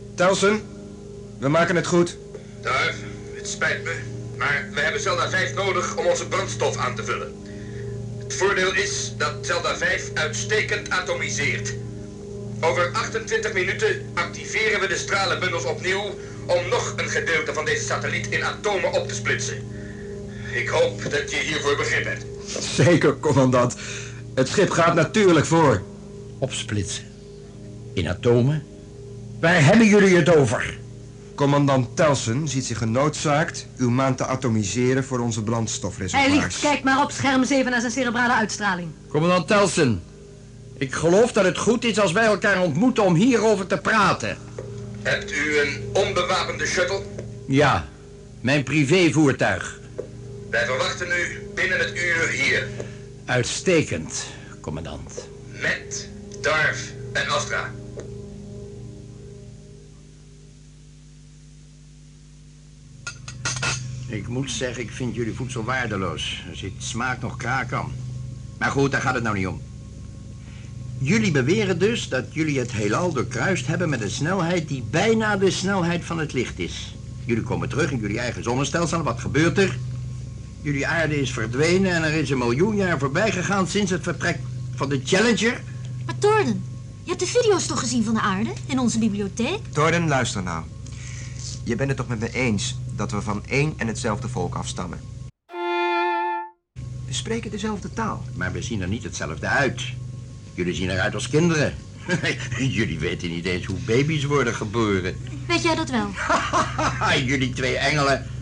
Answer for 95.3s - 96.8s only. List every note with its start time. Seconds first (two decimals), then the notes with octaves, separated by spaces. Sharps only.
95.54 F4 A5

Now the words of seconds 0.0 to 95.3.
Telsen, we maken het goed. Daar, het spijt me, maar we hebben Zelda 5 nodig om onze brandstof aan te vullen. Het voordeel is dat Zelda 5 uitstekend atomiseert. Over 28 minuten activeren we de stralenbundels opnieuw om nog een gedeelte van deze satelliet in atomen op te splitsen. Ik hoop dat je hiervoor begrip hebt. Zeker, commandant. Het schip gaat natuurlijk voor. Opsplitsen. In atomen. Waar hebben jullie het over? Commandant Telsen ziet zich genoodzaakt uw maan te atomiseren voor onze Hij brandstofreservoirs. liegt, kijk maar op scherm 7 naar zijn cerebrale uitstraling. Commandant Telsen. Ik geloof dat het goed is als wij elkaar ontmoeten om hierover te praten. Hebt u een onbewapende shuttle? Ja, mijn privévoertuig. Wij verwachten u binnen het uur hier. Uitstekend, commandant. Met Darf en Astra. Ik moet zeggen, ik vind jullie voedsel waardeloos. Er zit smaak nog kraak aan. Maar goed, daar gaat het nou niet om. Jullie beweren dus dat jullie het heelal doorkruist hebben met een snelheid die bijna de snelheid van het licht is. Jullie komen terug in jullie eigen zonnestelsel. Wat gebeurt er? Jullie aarde is verdwenen en er is een miljoen jaar voorbij gegaan sinds het vertrek van de Challenger. Maar Torden, je hebt de video's toch gezien van de aarde in onze bibliotheek? Torden, luister nou. Je bent het toch met me eens dat we van één en hetzelfde volk afstammen?